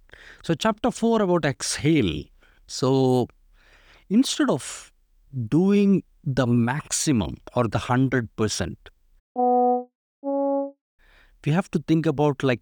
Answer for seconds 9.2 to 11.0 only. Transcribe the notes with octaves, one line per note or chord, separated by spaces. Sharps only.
B3
C#4